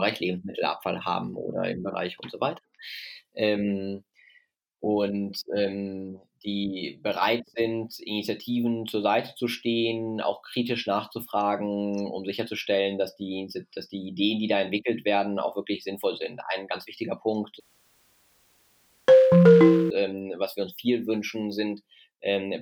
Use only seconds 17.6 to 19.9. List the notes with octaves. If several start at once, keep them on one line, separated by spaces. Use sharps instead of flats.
C5
F3
A#4
E4